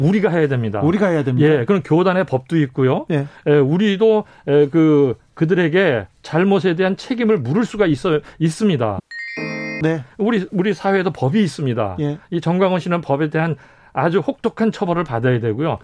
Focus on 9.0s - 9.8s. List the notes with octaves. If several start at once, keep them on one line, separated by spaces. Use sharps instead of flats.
A#6
C7
D7
D#3 A3 C4 D#4 C7 D#7